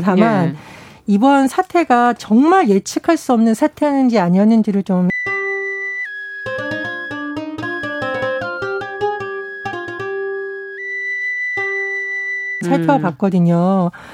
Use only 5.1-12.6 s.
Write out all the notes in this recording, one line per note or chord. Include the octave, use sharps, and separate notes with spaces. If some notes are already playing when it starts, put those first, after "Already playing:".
Already playing: B6
G4
G#6
C4
D4
D#4
F4
D4
D#4
D#4
F4 G#6
D4
C4
B3
C4
F4 F6
G4
G4 G#6
G#4
G4
G4
F4
F4
G4
B6
G4